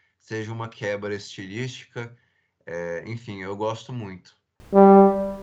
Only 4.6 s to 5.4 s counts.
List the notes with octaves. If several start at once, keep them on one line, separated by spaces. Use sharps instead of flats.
G3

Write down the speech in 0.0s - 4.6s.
seja uma quebra estilística. É, enfim, eu gosto muito.